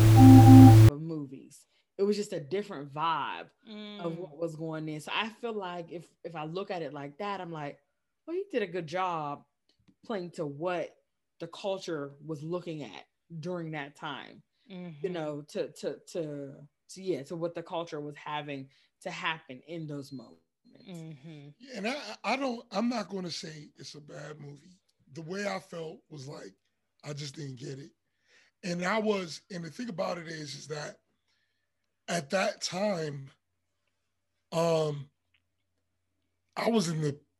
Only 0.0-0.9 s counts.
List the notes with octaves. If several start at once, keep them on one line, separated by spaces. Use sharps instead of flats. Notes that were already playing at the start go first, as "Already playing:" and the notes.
Already playing: A2
C4
C4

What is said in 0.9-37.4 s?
of movies. It was just a different vibe mm. of what was going in. So I feel like if if I look at it like that, I'm like, well, he did a good job playing to what the culture was looking at during that time. Mm-hmm. You know, to to to to yeah, to what the culture was having to happen in those moments. Mm-hmm. Yeah, and I I don't I'm not going to say it's a bad movie. The way I felt was like I just didn't get it and I was, and the thing about it is, is that at that time, um, I was in the